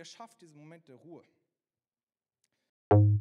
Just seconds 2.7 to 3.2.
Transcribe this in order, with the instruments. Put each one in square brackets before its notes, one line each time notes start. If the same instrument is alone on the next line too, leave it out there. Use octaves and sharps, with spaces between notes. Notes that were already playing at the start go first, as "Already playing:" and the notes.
[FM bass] G#2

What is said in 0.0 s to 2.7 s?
er schafft diesen Moment der Ruhe.